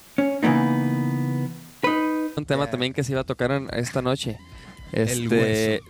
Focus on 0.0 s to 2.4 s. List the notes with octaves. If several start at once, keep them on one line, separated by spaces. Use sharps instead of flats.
C#4
C#3 E3 A#3 B3 D#4
D#4 B4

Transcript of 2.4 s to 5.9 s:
un tema también que se iba a tocar en- esta noche. El Este,